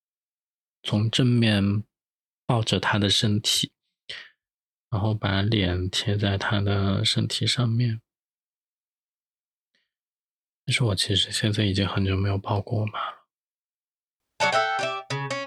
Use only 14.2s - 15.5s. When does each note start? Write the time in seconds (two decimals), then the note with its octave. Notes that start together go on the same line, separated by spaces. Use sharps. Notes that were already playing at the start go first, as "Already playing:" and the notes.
14.40 F#3 D5 F#5 A5
14.52 A4 E5 F#5 G5
14.79 G4 D5 E5
15.10 C#3
15.31 C#4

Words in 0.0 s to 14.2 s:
从正面抱着他的身体，然后把脸贴在他的身体上面。但是我其实现在已经很久没有抱过我妈了，